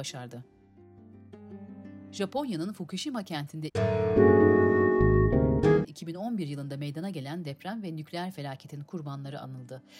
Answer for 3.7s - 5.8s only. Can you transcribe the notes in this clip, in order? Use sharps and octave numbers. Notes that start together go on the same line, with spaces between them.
F#2 A2 D3 A#4 E5
G2 A#3 C#4 F#4 G#4
D#4
G#1
D2 G#2 C3 A#4
D#3 E3 G3 A#3 G#4